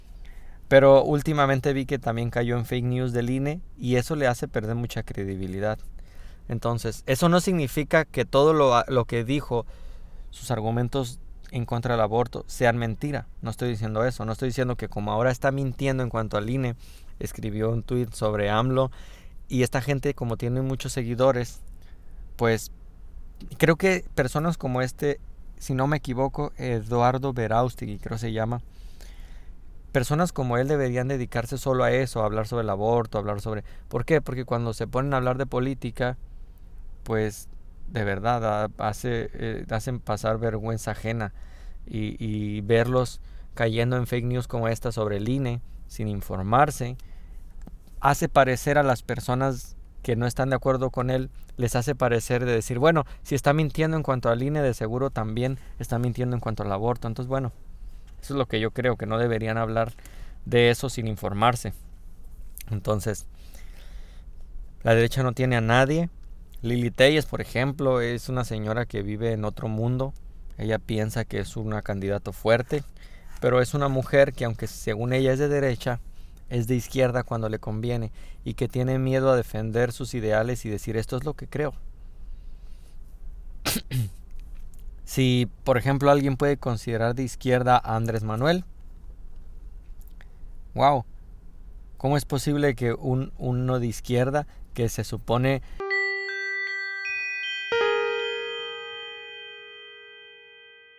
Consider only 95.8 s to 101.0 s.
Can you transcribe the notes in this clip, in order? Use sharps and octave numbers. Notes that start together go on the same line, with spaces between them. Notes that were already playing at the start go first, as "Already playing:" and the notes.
Already playing: G4
B6
G6
B6
D#7
G7
A#4
G#4 G7
G7